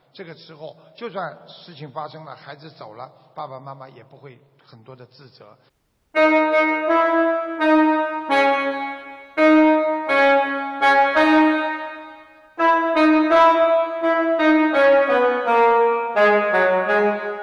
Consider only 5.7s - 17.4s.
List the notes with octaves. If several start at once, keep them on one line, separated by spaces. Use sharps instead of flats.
D#4
D#4
E4
D#4
C#4
D#4
C#4
C#4
D#4
E4
D#4
E4
E4
D#4
C#4
B3
A#3
G#3
F#3
G#3